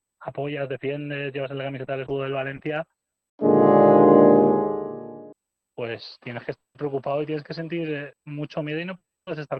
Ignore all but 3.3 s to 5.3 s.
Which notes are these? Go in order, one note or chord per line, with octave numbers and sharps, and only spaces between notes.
D#2 A#2 D3 G#3 D4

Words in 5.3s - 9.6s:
pues tienes que estar preocupado y tienes que sentir mucho miedo y no puedes estar